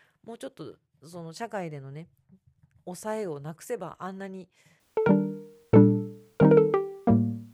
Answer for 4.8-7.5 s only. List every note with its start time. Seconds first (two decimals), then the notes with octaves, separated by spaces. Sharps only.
4.97 A4
5.06 D#3 G3 D4 A#4
5.73 A#2 G3 D4 A4
6.40 D#3 G3 C4 D#4 A#4
6.51 A#4
6.57 A4
6.74 G4
7.07 A2 G3 A#3